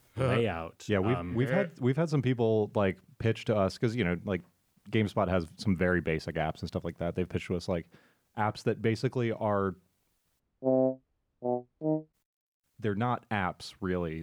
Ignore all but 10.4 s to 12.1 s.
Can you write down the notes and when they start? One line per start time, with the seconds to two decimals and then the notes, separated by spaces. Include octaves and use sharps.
10.64 C3
11.43 B2
11.83 D#3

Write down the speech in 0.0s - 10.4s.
layout. Yeah, we've Um, we've had we've had some people like pitch to us because you know like GameSpot has some very basic apps and stuff like that. They've pitched to us like apps that basically are